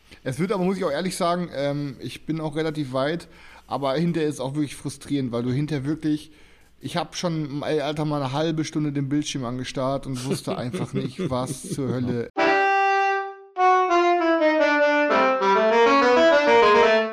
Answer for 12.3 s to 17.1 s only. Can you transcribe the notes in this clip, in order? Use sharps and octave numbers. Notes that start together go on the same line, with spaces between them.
D4 E4 G4
F#4
F4
E4
D#4
D4
D4
G3 A3 C4
G3
A3
A#3
C#4
B3
E4
D4
A#3
G#3
A#3
A3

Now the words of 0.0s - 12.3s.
Es wird aber, muss ich auch ehrlich sagen, ähm, ich bin auch relativ weit, aber hinterher ist auch wirklich frustrierend, weil du hinterher wirklich, ich habe schon, ey, Alter, mal eine halbe Stunde den Bildschirm angestarrt und wusste einfach nicht, was zur Hölle.